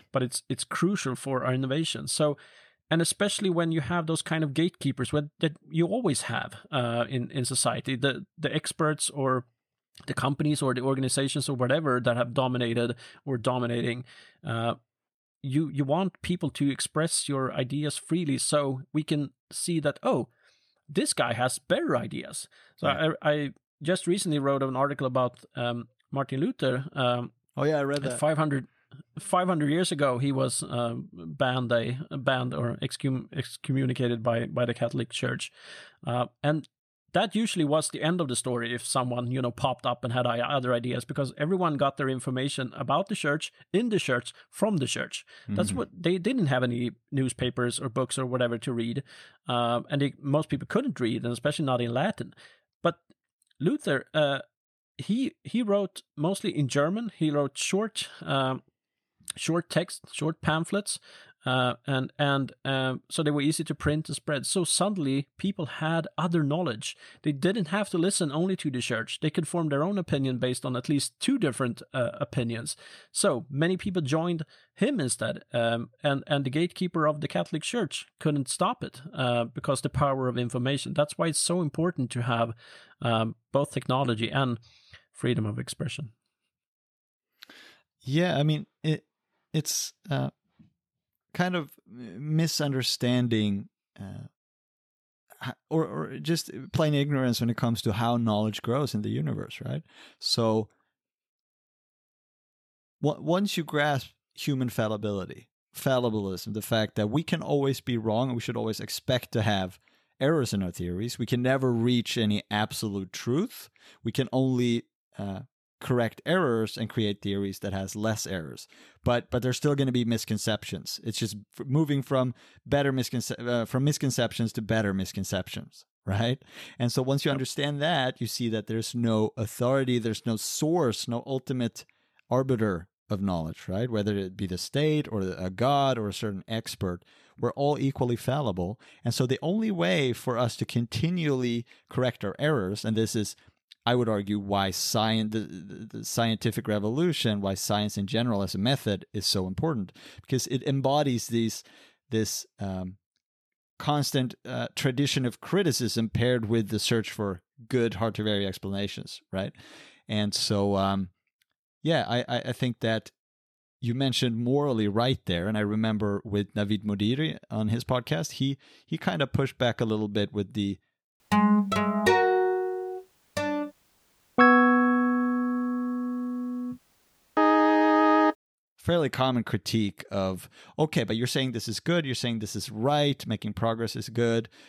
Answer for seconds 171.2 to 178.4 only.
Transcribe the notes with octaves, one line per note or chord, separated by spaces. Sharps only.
G#3
G#3 E5
F#4 A#4
D4
B3 C#6 E6 G#6
D#4 G#4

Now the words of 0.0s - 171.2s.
but it's it's crucial for our innovation. So, and especially when you have those kind of gatekeepers what, that you always have uh, in in society, the the experts or the companies or the organizations or whatever that have dominated or dominating. Uh, you you want people to express your ideas freely, so we can see that oh, this guy has better ideas. So I, I just recently wrote an article about um, Martin Luther. Um, Oh yeah, I read at that. 500 500 years ago, he was uh, banned, a, banned or excom- excommunicated by by the Catholic Church, uh, and that usually was the end of the story if someone you know popped up and had other ideas because everyone got their information about the church in the church from the church. Mm-hmm. that's what they didn't have any newspapers or books or whatever to read um, and they, most people couldn't read and especially not in latin. But luther uh, he he wrote mostly in german. He wrote short um, short text, short pamphlets, uh, and and um, so they were easy to print and spread. So suddenly, people had other knowledge. They didn't have to listen only to the church. They could form their own opinion based on at least two different uh, opinions. So many people joined him instead, um, and and the gatekeeper of the Catholic Church couldn't stop it uh, because the power of information. That's why it's so important to have um, both technology and freedom of expression. Yeah, I mean it it's uh, kind of misunderstanding uh, or, or just plain ignorance when it comes to how knowledge grows in the universe, right? So once you grasp human fallibility, fallibilism, the fact that we can always be wrong and we should always expect to have errors in our theories, we can never reach any absolute truth. We can only uh, correct errors and create theories that has less errors. But but there's still going to be misconceptions. It's just moving from better misconce- uh, from misconceptions to better misconceptions right? And so once you understand that you see that there's no authority there's no source no ultimate arbiter of knowledge right? Whether it be the state or a god or a certain expert we're all equally fallible. And so the only way for us to continually correct our errors and this is I would argue why science, the, the, scientific revolution, why science in general as a method is so important because it embodies these this um, constant uh, tradition of criticism paired with the search for good, hard to vary explanations, right? And so, um, yeah, I, I think that you mentioned morally right there, and I remember with Navid Modiri on his podcast, he he kind of pushed back a little bit with the